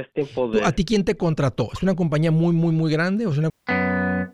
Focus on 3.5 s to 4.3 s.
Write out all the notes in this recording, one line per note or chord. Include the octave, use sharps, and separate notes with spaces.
F#2 B3